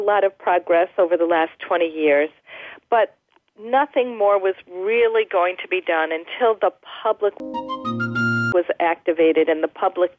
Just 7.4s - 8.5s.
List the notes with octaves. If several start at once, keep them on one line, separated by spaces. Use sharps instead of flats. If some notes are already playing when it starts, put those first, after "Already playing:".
Already playing: C4 D#4
C4 A#5
C6
A#2 D#6
F6
A#2 F6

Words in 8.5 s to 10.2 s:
was activated and the public